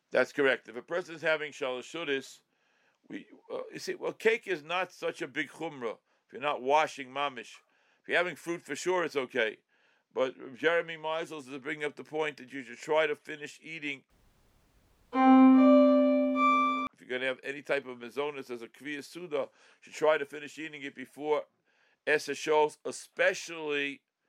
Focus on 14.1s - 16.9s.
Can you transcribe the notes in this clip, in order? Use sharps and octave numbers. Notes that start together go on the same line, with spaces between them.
C4
D5
D6